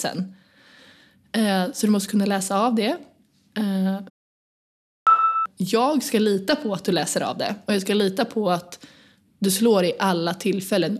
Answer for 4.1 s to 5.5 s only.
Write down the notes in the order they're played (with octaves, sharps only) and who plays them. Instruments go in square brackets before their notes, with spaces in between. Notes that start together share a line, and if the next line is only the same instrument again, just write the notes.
[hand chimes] E6